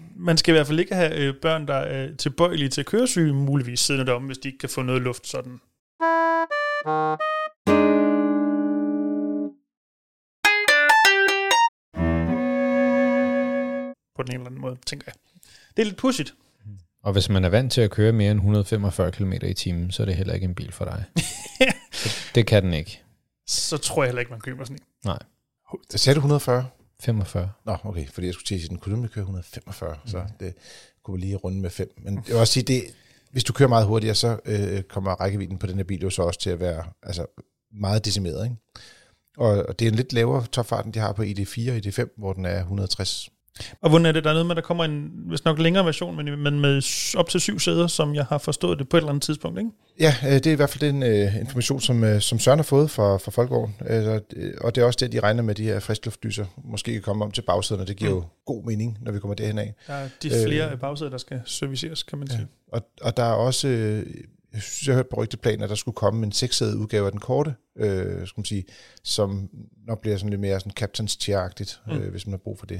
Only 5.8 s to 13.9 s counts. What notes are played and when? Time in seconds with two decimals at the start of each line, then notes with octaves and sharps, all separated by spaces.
6.01 E4
6.51 D5
6.86 D#3
7.20 D#5
7.67 G#3 D4 D#4 D#5
10.45 G#4
10.68 D4
10.89 A5
11.05 G4
11.28 G4
11.51 A#5
11.96 E2 E3
12.34 B3 C#5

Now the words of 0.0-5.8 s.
man skal i hvert fald ikke have øh, børn, der er tilbøjelige til køresyge, muligvis siddende derom, hvis de ikke kan få noget luft sådan